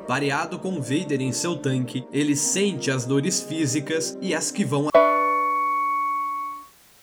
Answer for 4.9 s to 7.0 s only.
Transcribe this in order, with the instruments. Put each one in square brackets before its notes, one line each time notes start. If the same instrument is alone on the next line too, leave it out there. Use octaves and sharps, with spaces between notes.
[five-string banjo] D4 B4 E5 [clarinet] C#6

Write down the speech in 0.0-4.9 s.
Pareado com Vader em seu tanque, ele sente as dores físicas e as que vão